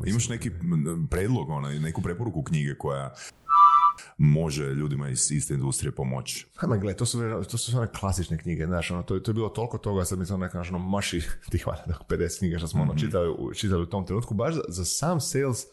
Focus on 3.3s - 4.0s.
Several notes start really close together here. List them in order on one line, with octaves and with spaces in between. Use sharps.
E6 D6 B5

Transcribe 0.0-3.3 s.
Mislim. Imaš neki predlog, ono, neku preporuku knjige koja